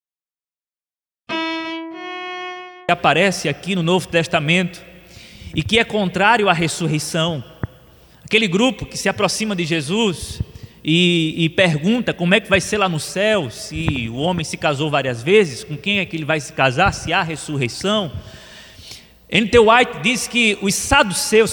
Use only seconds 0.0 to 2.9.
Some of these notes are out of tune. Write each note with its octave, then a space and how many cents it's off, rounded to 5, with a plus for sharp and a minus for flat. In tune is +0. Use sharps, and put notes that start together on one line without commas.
E4 -25
F#4 -35